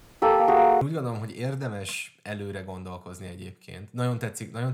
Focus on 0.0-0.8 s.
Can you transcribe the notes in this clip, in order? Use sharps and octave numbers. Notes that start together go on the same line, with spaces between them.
A#3 G4 A4
A#3
F#4 G#4
A#3